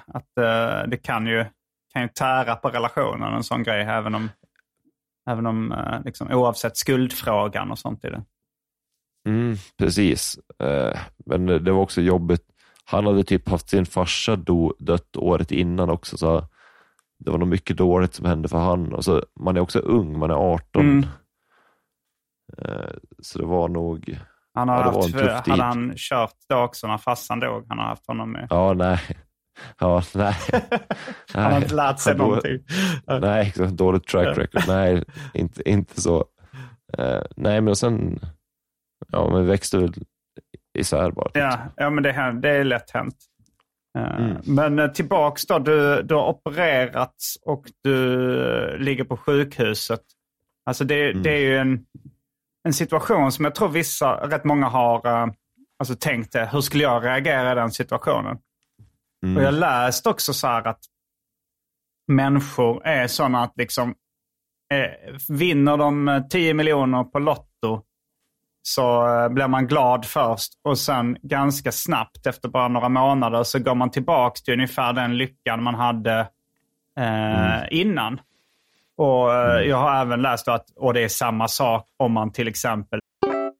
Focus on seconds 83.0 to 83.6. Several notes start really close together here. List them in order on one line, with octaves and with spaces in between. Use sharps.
G4 C#4 E4 E5